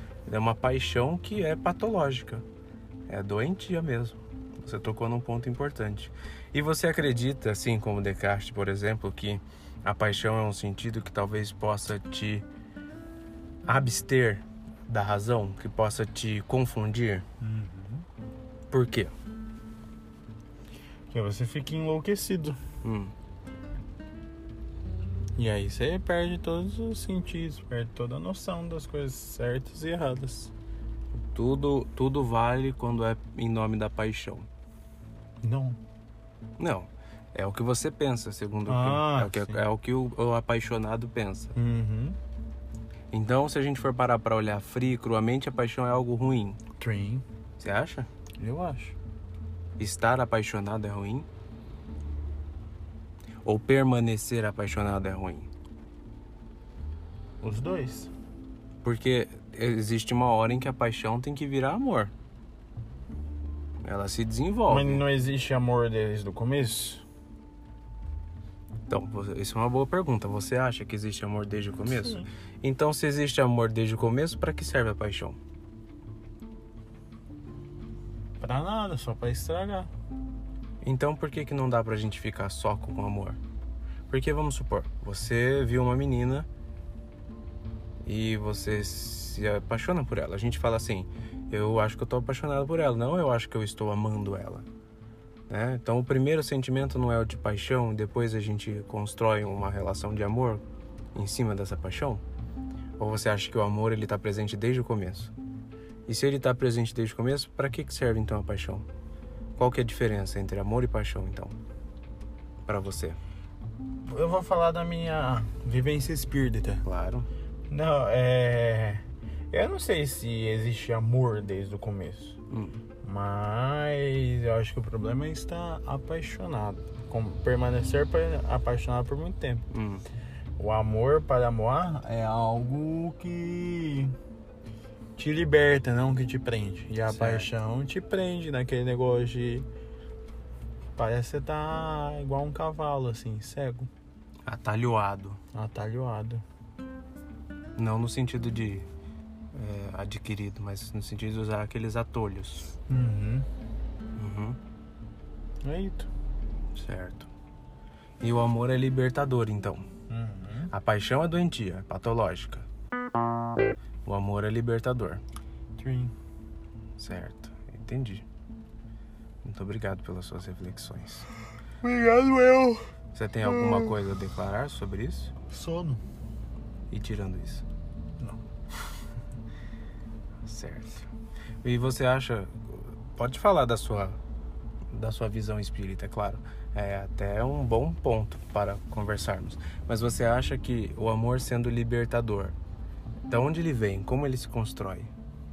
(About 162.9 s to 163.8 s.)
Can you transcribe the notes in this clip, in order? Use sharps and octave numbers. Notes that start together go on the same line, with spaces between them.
B3
A#2
A1 G4 C5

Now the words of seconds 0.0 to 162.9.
é uma paixão que é patológica. É doentia mesmo. Você tocou num ponto importante. E você acredita, assim como Descartes, por exemplo, que a paixão é um sentido que talvez possa te abster da razão, que possa te confundir? Por quê? Que você fica enlouquecido. Hum. E aí você perde todos os sentidos, perde toda a noção das coisas certas e erradas. Tudo, tudo vale quando é em nome da paixão. Não. Não. É o que você pensa, segundo Ah, o que, é, o que sim. é o que o, o apaixonado pensa. Uhum. Então, se a gente for parar para olhar frio cruamente, a paixão é algo ruim. Train. Você acha? Eu acho. Estar apaixonado é ruim? Ou permanecer apaixonado é ruim? Os dois. Porque existe uma hora em que a paixão tem que virar amor. Ela se desenvolve. Mas não existe amor desde o começo? Então, isso é uma boa pergunta. Você acha que existe amor desde o começo? Sim. Então, se existe amor desde o começo, para que serve a paixão? Pra nada, só pra estragar. Então, por que que não dá pra gente ficar só com o amor? Porque vamos supor, você viu uma menina e você se apaixona por ela. A gente fala assim: "Eu acho que eu tô apaixonado por ela", não eu acho que eu estou amando ela. Né? Então, o primeiro sentimento não é o de paixão, depois a gente constrói uma relação de amor em cima dessa paixão? Ou você acha que o amor ele tá presente desde o começo? E se ele tá presente desde o começo, para que que serve então a paixão? Qual que é a diferença entre amor e paixão, então? Para você? Eu vou falar da minha vivência espírita. Claro. Não, é. Eu não sei se existe amor desde o começo. Hum. Mas eu acho que o problema é estar apaixonado. Com, permanecer pa- apaixonado por muito tempo. Hum. O amor para amar é algo que te liberta, não que te prende. E a Certo. paixão te prende naquele negócio de. Parece que você tá igual um cavalo, assim, cego, Atalhoado. atalhoado. Não no sentido de é, adquirido, mas no sentido de usar aqueles atolhos. Uhum. Uhum. É isso. Certo. E o amor é libertador, então. Uhum. A paixão é doentia, é patológica.